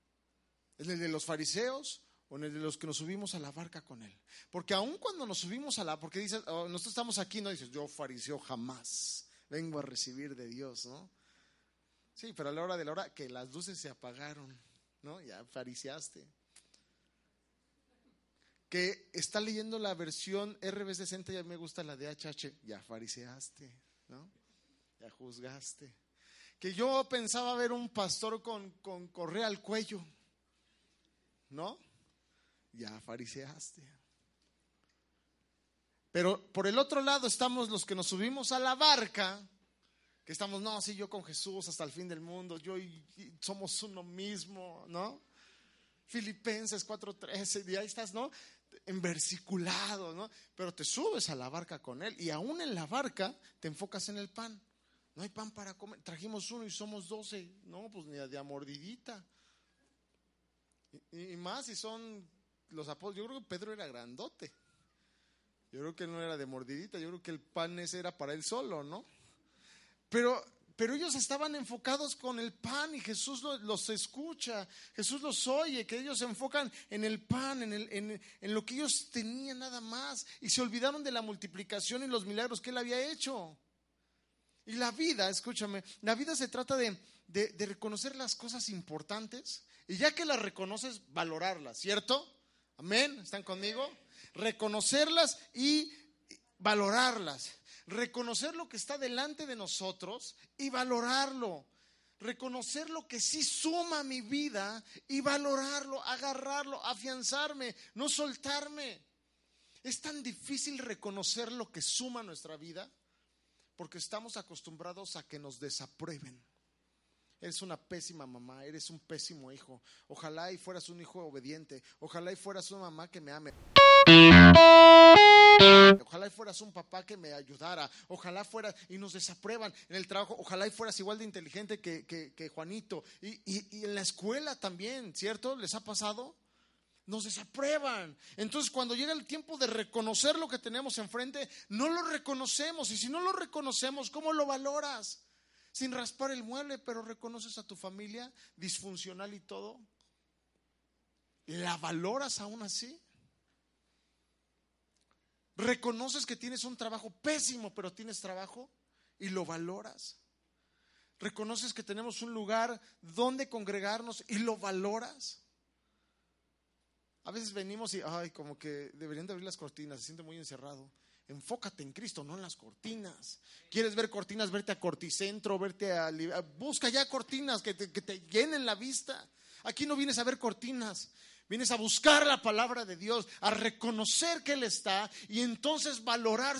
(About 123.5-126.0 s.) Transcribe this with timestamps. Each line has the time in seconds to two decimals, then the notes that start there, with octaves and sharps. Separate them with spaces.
123.78 C#5
124.08 E3
124.31 F2
124.55 E4
125.16 G#4
125.60 G3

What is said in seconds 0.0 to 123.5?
¿En el de los fariseos o en el de los que nos subimos a la barca con Él? Porque aun cuando nos subimos a la, porque dices, oh, nosotros estamos aquí, no dices, yo fariseo jamás vengo a recibir de Dios, ¿no? Sí, pero a la hora de la hora que las luces se apagaron ¿no? Ya fariseaste. Que está leyendo la versión RB60, ya me gusta la de HH, ya fariseaste, ¿no? Ya juzgaste. Que yo pensaba ver un pastor con, con correa al cuello, ¿no? Ya fariseaste. Pero por el otro lado estamos los que nos subimos a la barca que estamos, no, sí, yo con Jesús hasta el fin del mundo, yo y, somos uno mismo, ¿no? Filipenses 4:13, y ahí estás, ¿no? Enversiculado, ¿no? Pero te subes a la barca con él y aún en la barca te enfocas en el pan. No hay pan para comer. Trajimos uno y somos doce. No, pues ni de amordidita. Y, y más si son los apóstoles. Yo creo que Pedro era grandote. Yo creo que él no era de mordidita. Yo creo que el pan ese era para él solo, ¿no? Pero, pero ellos estaban enfocados con el pan y Jesús los, escucha, Jesús los oye, que ellos se enfocan en el pan, en, el, en, lo que ellos tenían nada más y se olvidaron de la multiplicación y los milagros que él había hecho. Y la vida, escúchame, la vida se trata de, de, reconocer las cosas importantes y ya que las reconoces, valorarlas, ¿cierto? Amén, ¿están conmigo? Reconocerlas y valorarlas reconocer lo que está delante de nosotros y valorarlo. Reconocer lo que sí suma mi vida y valorarlo, agarrarlo, afianzarme, no soltarme. Es tan difícil reconocer lo que suma nuestra vida porque estamos acostumbrados a que nos desaprueben. Eres una pésima mamá, eres un pésimo hijo. Ojalá y fueras un hijo obediente. Ojalá y fueras una mamá que me ame.